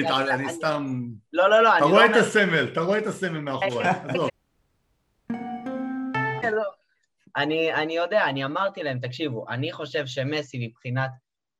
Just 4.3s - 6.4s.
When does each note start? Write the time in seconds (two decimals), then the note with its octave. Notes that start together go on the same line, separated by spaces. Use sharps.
5.30 A#3 F#5
5.66 C4
6.14 C3 A4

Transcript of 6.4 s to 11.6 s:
כן, לא. אני, אני יודע, אני אמרתי להם, תקשיבו, אני חושב שמסי מבחינת,